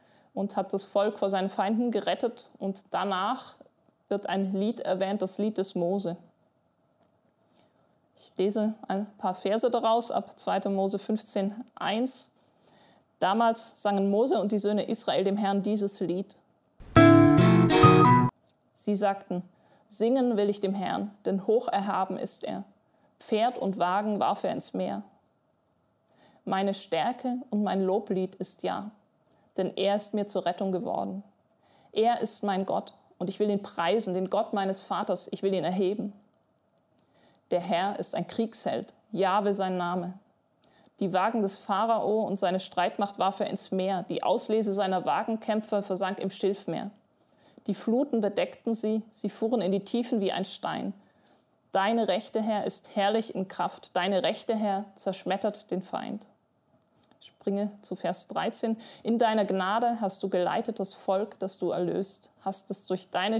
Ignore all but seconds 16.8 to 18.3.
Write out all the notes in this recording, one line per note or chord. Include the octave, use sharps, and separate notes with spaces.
A2 D3 C4 E4
B2 F3 A3
D#4 F#4 A#4
A#2 C#3 F3 D#6
B2 B5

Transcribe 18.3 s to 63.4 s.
Sie sagten, Singen will ich dem Herrn, denn hoch erhaben ist er. Pferd und Wagen warf er ins Meer. Meine Stärke und mein Loblied ist ja, denn er ist mir zur Rettung geworden. Er ist mein Gott und ich will ihn preisen, den Gott meines Vaters, ich will ihn erheben. Der Herr ist ein Kriegsheld, Jahwe sein Name. Die Wagen des Pharao und seine Streitmacht warf er ins Meer, die Auslese seiner Wagenkämpfer versank im Schilfmeer. Die Fluten bedeckten sie, sie fuhren in die Tiefen wie ein Stein. Deine Rechte, Herr, ist herrlich in Kraft. Deine Rechte, Herr, zerschmettert den Feind. Springe zu Vers 13. In deiner Gnade hast du geleitet das Volk, das du erlöst, hast es durch deine